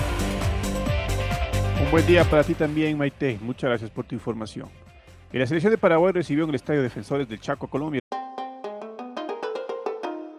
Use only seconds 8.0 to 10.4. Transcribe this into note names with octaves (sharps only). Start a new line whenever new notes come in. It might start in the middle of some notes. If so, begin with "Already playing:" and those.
C4
C4
G#3
A3
B3
D#4 F4
G#4 A#4
A4 B4
A#4 C5
A#4 C5
A4 B4
D#4 F4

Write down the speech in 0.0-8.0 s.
Un buen día para ti también, Maite. Muchas gracias por tu información. la selección de Paraguay recibió en el Estadio Defensores del Chaco, Colombia.